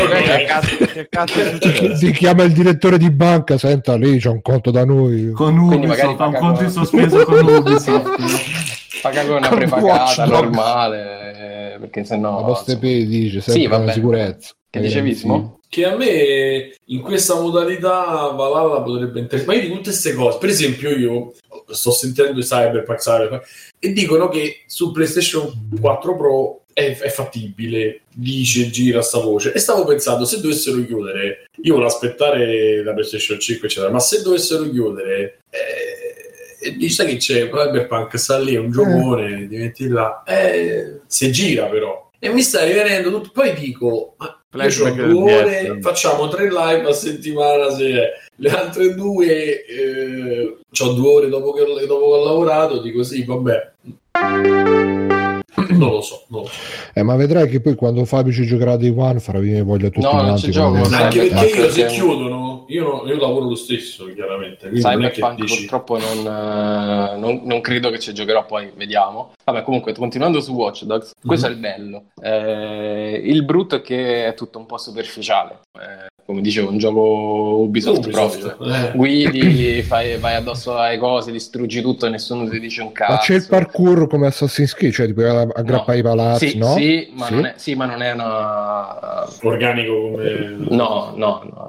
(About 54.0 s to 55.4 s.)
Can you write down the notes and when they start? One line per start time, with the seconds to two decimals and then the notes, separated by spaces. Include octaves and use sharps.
54.15 F4
54.22 G2 G4
54.45 G4
54.66 A4
55.10 G4